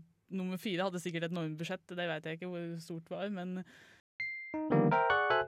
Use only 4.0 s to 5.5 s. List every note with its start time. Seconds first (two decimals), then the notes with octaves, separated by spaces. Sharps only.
4.20 C7
4.54 D#4
4.70 D3 D#3 F3 G3 A#3 B3
4.91 A#4 C5 E5 G5 A#5
5.10 G#4 D5 F#5 C#6 F#6
5.30 F#4 A4 C5 E5 G#5 F#6